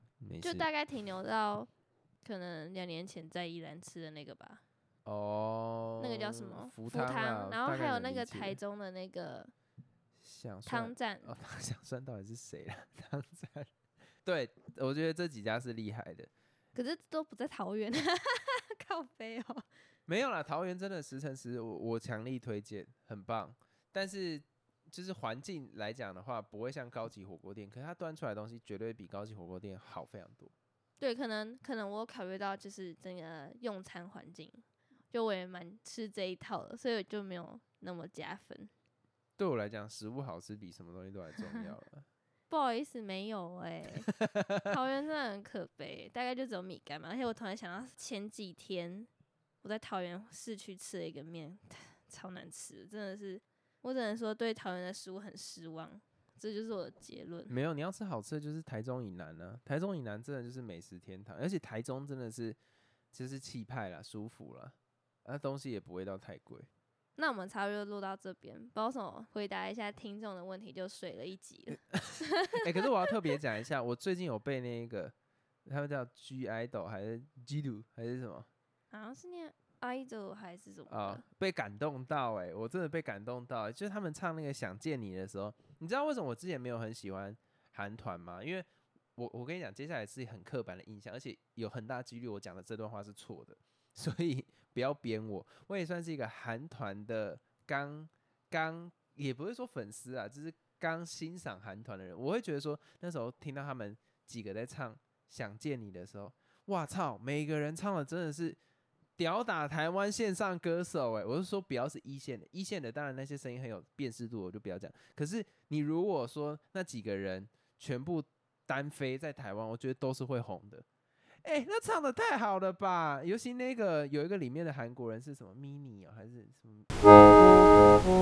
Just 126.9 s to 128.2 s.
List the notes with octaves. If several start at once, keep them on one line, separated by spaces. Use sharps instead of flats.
G#2 D#4 G#4
F#3
G#2
F#3